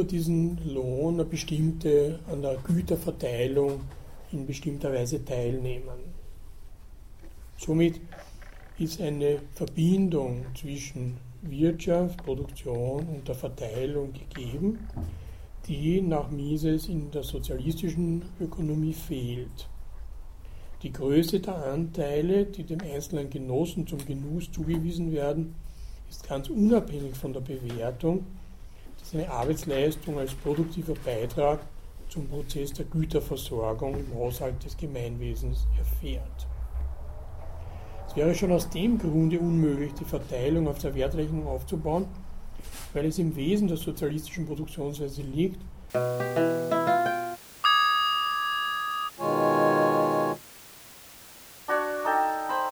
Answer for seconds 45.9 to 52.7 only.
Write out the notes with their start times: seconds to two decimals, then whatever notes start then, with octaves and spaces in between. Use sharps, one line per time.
45.94 B2
46.20 G4
46.36 E3
46.71 E4
46.87 F4
47.06 G5
47.64 D6 D#6 G#6
49.20 B2 D#3 G#3 F4 C#5 G#5
51.68 D4 F#4 C#5 D5
52.05 D#4 A4 G5
52.49 C5 B5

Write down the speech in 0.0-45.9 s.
diesen Lohn eine bestimmte, an der Güterverteilung in bestimmter Weise teilnehmen. Somit ist eine Verbindung zwischen Wirtschaft, Produktion und der Verteilung gegeben, die nach Mises in der sozialistischen Ökonomie fehlt. Die Größe der Anteile, die dem einzelnen Genossen zum Genuss zugewiesen werden, ist ganz unabhängig von der Bewertung, dass eine Arbeitsleistung als produktiver Beitrag zum Prozess der Güterversorgung im Haushalt des Gemeinwesens erfährt. Es wäre schon aus dem Grunde unmöglich, die Verteilung auf der Wertrechnung aufzubauen, weil es im Wesen der sozialistischen Produktionsweise liegt,